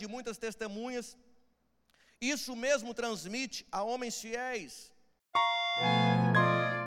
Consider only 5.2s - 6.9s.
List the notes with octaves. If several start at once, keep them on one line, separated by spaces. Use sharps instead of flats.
F5 A#5 C#6
B2 F3 A3 B3 G#5
F4 D5 D#5 C6 G#6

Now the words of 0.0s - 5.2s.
de muitas testemunhas, isso mesmo transmite a homens fiéis